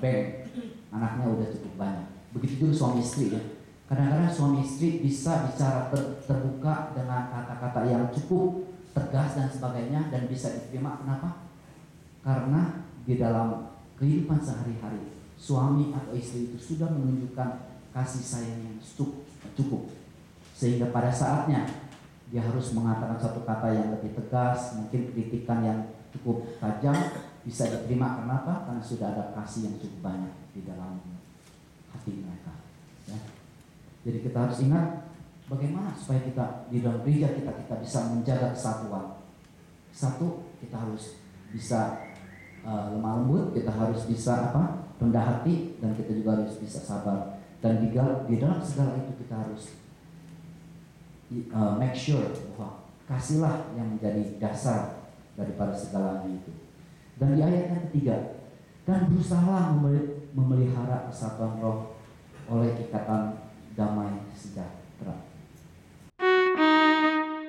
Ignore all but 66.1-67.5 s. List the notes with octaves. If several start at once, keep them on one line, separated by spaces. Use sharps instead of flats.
F#4
D#4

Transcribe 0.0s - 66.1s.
bank, anaknya udah cukup banyak. Begitu juga suami istri ya. Kadang-kadang suami istri bisa bicara ter terbuka dengan kata-kata yang cukup tegas dan sebagainya dan bisa diterima. Kenapa? Karena di dalam kehidupan sehari-hari suami atau istri itu sudah menunjukkan kasih sayang yang cukup sehingga pada saatnya dia harus mengatakan satu kata yang lebih tegas, mungkin kritikan yang cukup tajam bisa diterima kenapa? Karena sudah ada kasih yang cukup banyak di dalam hati mereka. Ya. Jadi kita harus ingat bagaimana supaya kita di dalam gereja kita kita bisa menjaga kesatuan. Satu, kita harus bisa uh, lemah lembut, kita harus bisa apa? rendah hati dan kita juga harus bisa sabar. Dan di, dalam segala itu kita harus uh, make sure bahwa kasihlah yang menjadi dasar daripada segalanya itu. Dan di ayat yang ketiga, dan berusaha memelihara kesatuan roh oleh ikatan damai sejahtera.